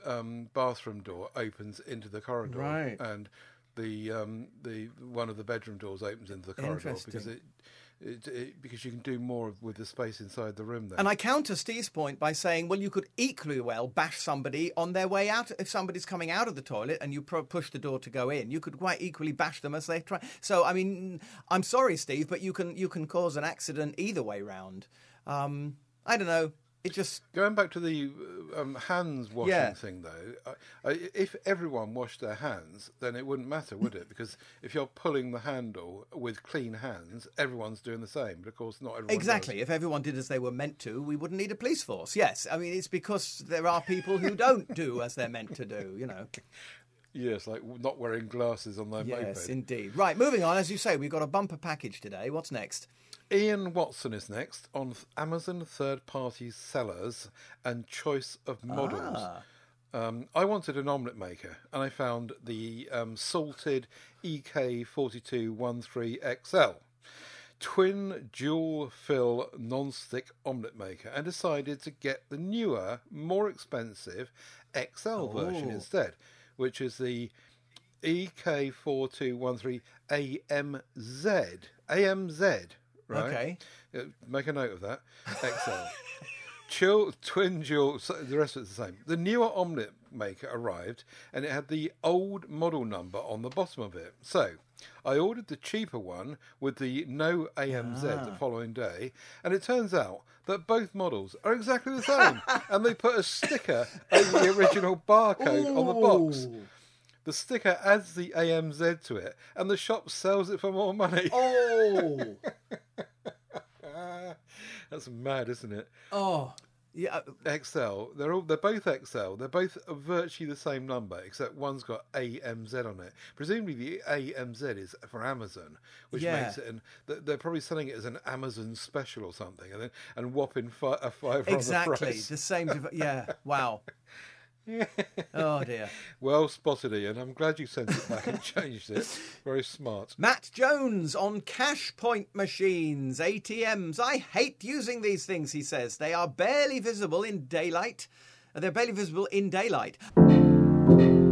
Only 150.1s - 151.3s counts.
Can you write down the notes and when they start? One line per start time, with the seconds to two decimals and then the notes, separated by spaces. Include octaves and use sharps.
150.17 F2 D3 F3 A3
150.87 F2 C3 F3